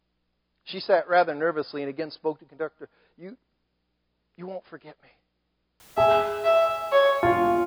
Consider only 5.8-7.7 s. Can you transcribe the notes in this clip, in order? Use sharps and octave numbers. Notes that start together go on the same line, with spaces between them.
G#4 E5
E5
C#5
F4